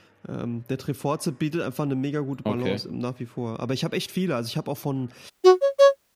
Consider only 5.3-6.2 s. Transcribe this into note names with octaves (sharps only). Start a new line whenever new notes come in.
F#4
C#5
C#5